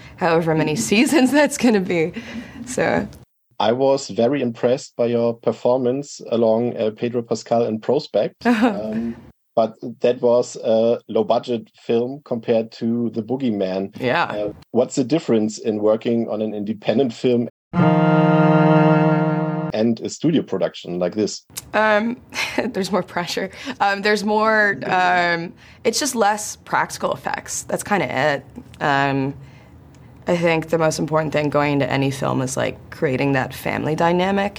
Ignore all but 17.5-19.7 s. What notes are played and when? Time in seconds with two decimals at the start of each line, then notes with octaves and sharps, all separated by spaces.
17.74 D#3 F3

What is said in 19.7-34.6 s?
and a studio production like this? Um, there's more pressure. Um, there's more. Um, it's just less practical effects. That's kind of it. Um, I think the most important thing going into any film is like creating that family dynamic